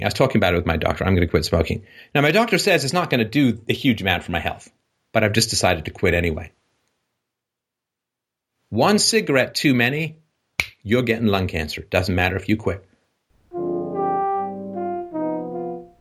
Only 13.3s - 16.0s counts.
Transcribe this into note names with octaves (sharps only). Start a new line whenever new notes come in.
G2 D3 F3 G#3 C4 F4
G4
G#2 G3 C4
F4
C3 F3 B3 D#4
F4